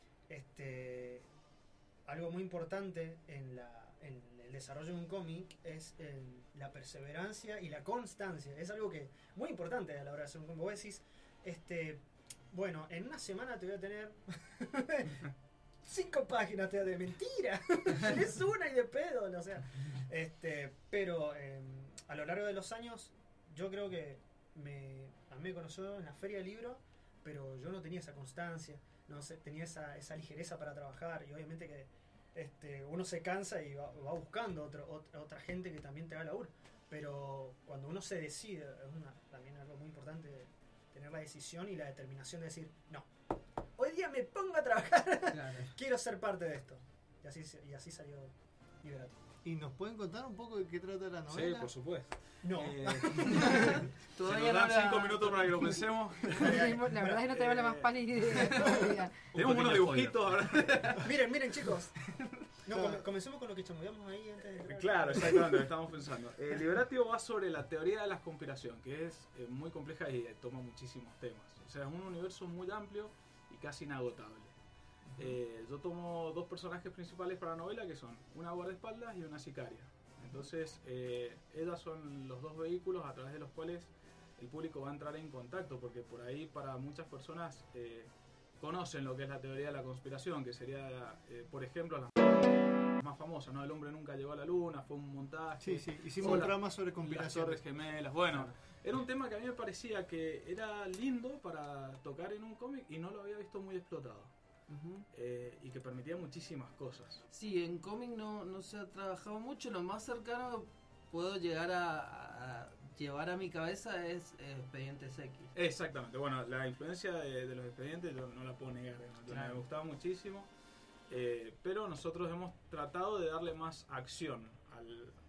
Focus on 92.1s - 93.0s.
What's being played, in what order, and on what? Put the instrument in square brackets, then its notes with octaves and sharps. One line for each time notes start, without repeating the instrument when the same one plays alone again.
[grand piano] E3 G3 C#4 E4 [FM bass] A#3
[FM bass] B3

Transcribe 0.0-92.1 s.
este algo muy importante en, la, en el desarrollo de un cómic es la perseverancia y la constancia. Es algo que muy importante a la hora de hacer un cómic. Vos decís, este, bueno, en una semana te voy a tener cinco páginas de mentira. es una y de pedo, o sea. Este, pero eh, a lo largo de los años, yo creo que me, a mí me conoció en la feria del libro, pero yo no tenía esa constancia, no tenía esa, esa ligereza para trabajar y obviamente que este, uno se cansa y va, va buscando otro, otra, otra gente que también te haga laburo. Pero cuando uno se decide, es una, también algo muy importante tener la decisión y la determinación de decir, no, hoy día me pongo a trabajar, quiero ser parte de esto. Y así, y así salió Liberati. ¿Y nos pueden contar un poco de qué trata la Sí, novela? por supuesto. No. Eh, Todavía se nos dan no cinco minutos para que lo pensemos. La verdad es que no tenemos la más pálida idea. Tenemos unos dibujitos ahora. miren, miren chicos. No, come- comencemos con lo que chamudeamos ahí antes de entrar. Claro, exactamente, lo estamos pensando. El Liberatio va sobre la teoría de la conspiración, que es eh, muy compleja y eh, toma muchísimos temas. O sea, es un universo muy amplio y casi inagotable. Eh, yo tomo dos personajes principales para la novela, que son una guardaespaldas y una sicaria. Entonces, eh, ellas son los dos vehículos a través de los cuales el público va a entrar en contacto, porque por ahí para muchas personas eh, conocen lo que es la teoría de la conspiración, que sería, eh, por ejemplo, las